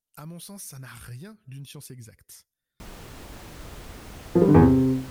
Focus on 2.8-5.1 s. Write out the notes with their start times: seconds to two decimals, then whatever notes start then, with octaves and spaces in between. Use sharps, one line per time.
4.35 F3
4.42 G3
4.48 D3
4.54 E2
4.61 C3